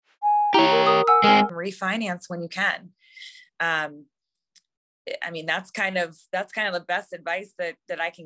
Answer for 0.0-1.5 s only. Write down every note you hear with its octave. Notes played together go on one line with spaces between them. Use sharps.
G#5
E4 G4 C#5 A#5
A#4
A#4 D#6
F#5 G#5 E6
G#3 C4 A#4 G#5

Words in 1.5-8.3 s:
refinance when you can. Um, I mean, that's kind of, that's kind of the best advice that, that I can